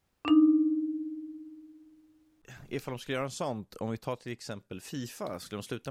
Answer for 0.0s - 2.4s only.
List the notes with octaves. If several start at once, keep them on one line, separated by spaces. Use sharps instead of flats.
D4 D#4